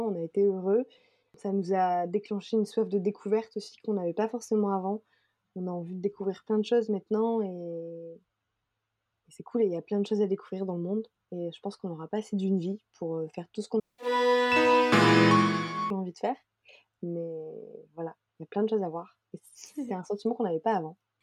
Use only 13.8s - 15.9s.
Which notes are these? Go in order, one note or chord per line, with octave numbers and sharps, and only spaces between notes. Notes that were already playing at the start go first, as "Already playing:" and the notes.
B3 B4
D#4 E7
A#2 E3 G#3
C#6